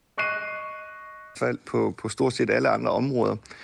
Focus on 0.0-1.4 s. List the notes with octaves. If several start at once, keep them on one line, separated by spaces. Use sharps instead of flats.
D#5 C#6 F#6 C7 D#7